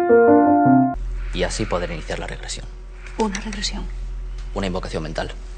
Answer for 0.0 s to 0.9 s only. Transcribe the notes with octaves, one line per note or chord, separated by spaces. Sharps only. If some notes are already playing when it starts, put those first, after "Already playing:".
Already playing: F4
A#3
D4
D4
C3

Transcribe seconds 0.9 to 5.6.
y así poder iniciar la regresión. Una regresión. Una invocación mental.